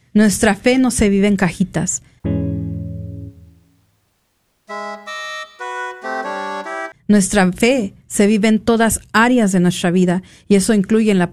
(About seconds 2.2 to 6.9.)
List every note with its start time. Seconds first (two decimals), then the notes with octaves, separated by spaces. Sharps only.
2.24 E2 G#2 E3 G#3 C#4
4.69 G#3 E5
5.07 D#5 D6 E6
5.60 F#4 B4
6.03 A3 C4 G4
6.24 G3 D4 C#5
6.65 E4 G4